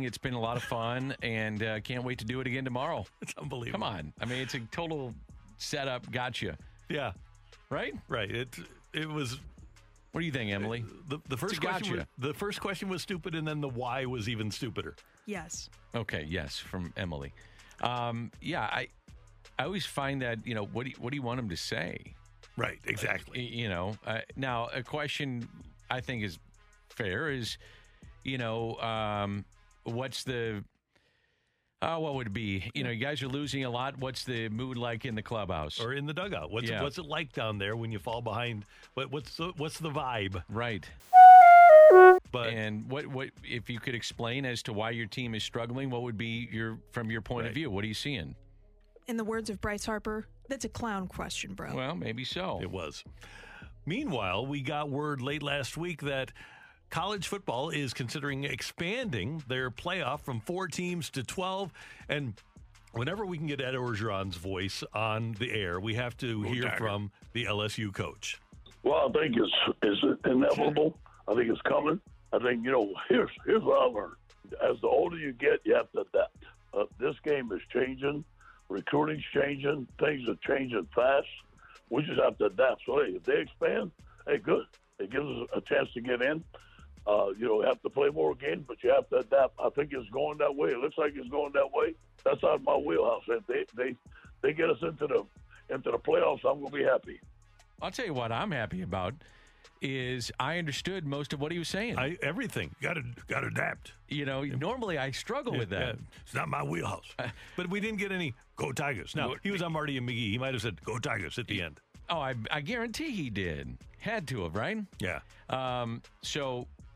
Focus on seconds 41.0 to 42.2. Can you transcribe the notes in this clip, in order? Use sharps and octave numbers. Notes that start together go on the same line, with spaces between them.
F#5
F5
D#5
F#4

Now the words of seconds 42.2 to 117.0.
But and what what if you could explain as to why your team is struggling? What would be your from your point right. of view? What are you seeing? In the words of Bryce Harper, that's a clown question, bro. Well, maybe so. It was. Meanwhile, we got word late last week that college football is considering expanding their playoff from four teams to 12. And whenever we can get Ed Orgeron's voice on the air, we have to hear dagger. from the LSU coach. Well, I think it's it's inevitable. I think it's coming. I think you know. Here's here's what I learned: as the older you get, you have to adapt. Uh, this game is changing Recruiting's changing. Things are changing fast. We just have to adapt. So, hey, if they expand, hey, good. It gives us a chance to get in. Uh, you know, have to play more games, but you have to adapt. I think it's going that way. It looks like it's going that way. That's out of my wheelhouse. If they they they get us into the into the playoffs, I'm going to be happy. I'll tell you what I'm happy about is I understood most of what he was saying. I, everything got to got to adapt. You know, normally I struggle with that. Yeah, it's not my wheelhouse. but we didn't get any go Tigers. Now he was on Marty and McGee. He might have said go Tigers at the end. Oh, I, I guarantee he did. Had to have, right? Yeah. Um, so,